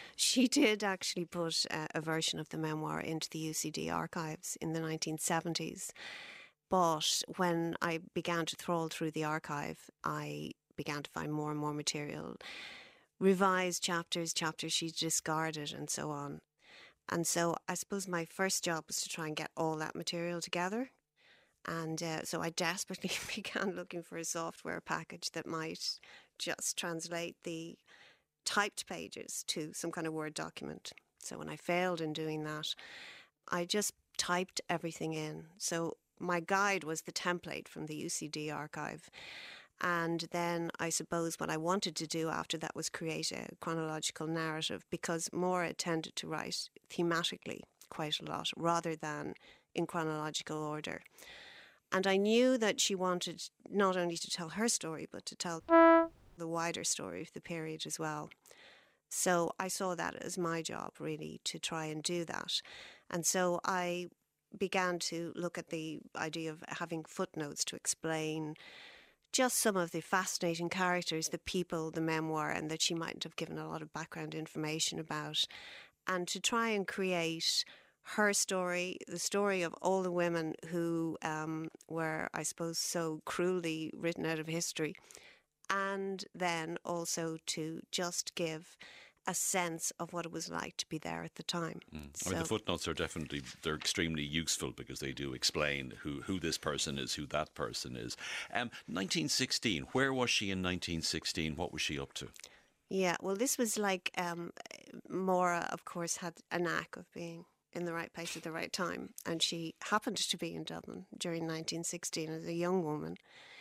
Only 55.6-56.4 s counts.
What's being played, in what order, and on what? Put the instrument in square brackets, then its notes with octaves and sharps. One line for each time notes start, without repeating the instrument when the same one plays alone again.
[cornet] E4